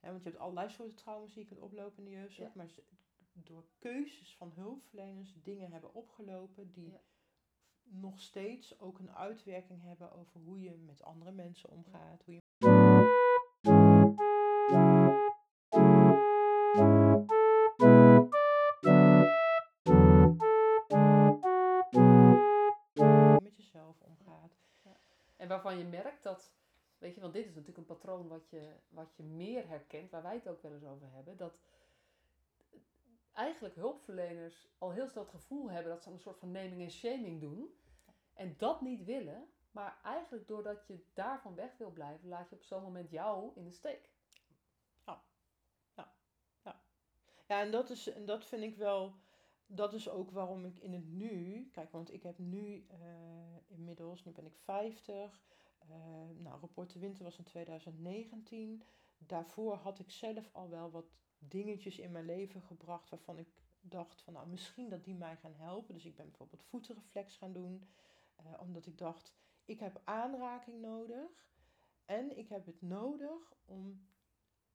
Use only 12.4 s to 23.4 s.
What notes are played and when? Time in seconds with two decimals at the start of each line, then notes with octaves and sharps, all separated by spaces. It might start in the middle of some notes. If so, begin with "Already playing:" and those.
12.63 A2 F#3 B3 D4 B4
13.67 G#2 E3 G#3 C#4 G#4
14.19 G#4
14.71 C#3 F#3 C#4 E4
15.73 C#3 F#3 A3 E4 G#4
16.77 G#2 G#3 C#4 E4
17.30 A4
17.80 B2 G#3 B3 E4 B4
18.33 D5
18.85 D3 F#3 B3 D4 E5
19.88 E2 D3 F#3 B3 A4
20.41 A4
20.92 D3 G#3 D4 G#4
21.44 F#4
21.95 B2 F#3 B3 G#4
22.98 D3 A3 D4 G#4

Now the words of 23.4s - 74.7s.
met jezelf omgaat. Ja. En waarvan je merkt dat, weet je, want dit is natuurlijk een patroon wat je, wat je meer herkent, waar wij het ook wel eens over hebben, dat eigenlijk hulpverleners al heel snel het gevoel hebben dat ze een soort van naming en shaming doen en dat niet willen. Maar eigenlijk doordat je daarvan weg wil blijven, laat je op zo'n moment jou in de steek. Ja, en dat, is, en dat vind ik wel, dat is ook waarom ik in het nu, kijk, want ik heb nu uh, inmiddels, nu ben ik 50, uh, nou, Rapport de Winter was in 2019. Daarvoor had ik zelf al wel wat dingetjes in mijn leven gebracht waarvan ik dacht van, nou, misschien dat die mij gaan helpen. Dus ik ben bijvoorbeeld voetenreflex gaan doen, uh, omdat ik dacht, ik heb aanraking nodig en ik heb het nodig om